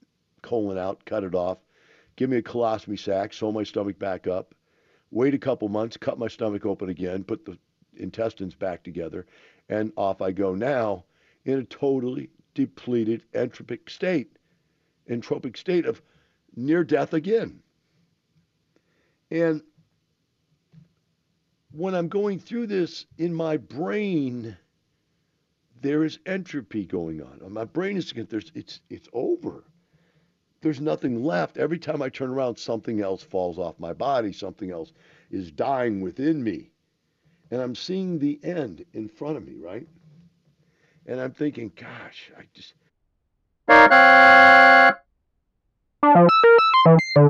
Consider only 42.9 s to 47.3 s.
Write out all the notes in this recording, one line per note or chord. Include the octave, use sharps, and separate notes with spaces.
D#4 A#4 C#5 D5 F5
C4 C#5 F5 F#6
D4
F3
E6
A#4
E6
C6
E3
C7
D3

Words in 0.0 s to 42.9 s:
colon out, cut it off, give me a colostomy sac, sew my stomach back up, wait a couple months, cut my stomach open again, put the intestines back together, and off I go now in a totally depleted entropic state, entropic state of near death again. And when I'm going through this in my brain, there is entropy going on. My brain is there's it's it's over. There's nothing left. Every time I turn around, something else falls off my body. Something else is dying within me. And I'm seeing the end in front of me, right? And I'm thinking, gosh, I just